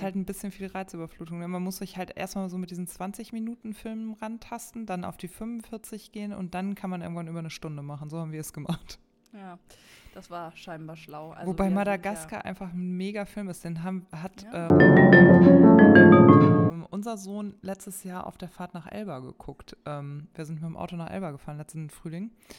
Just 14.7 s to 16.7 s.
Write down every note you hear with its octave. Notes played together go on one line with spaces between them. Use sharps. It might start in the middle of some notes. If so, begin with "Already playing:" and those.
Already playing: F#2 D3 F3
F#1 F#3
F#2 G3
F3 F#3
F3
C#4
A3
G#2 F3
E3 F3
B2 C#4
A2 D3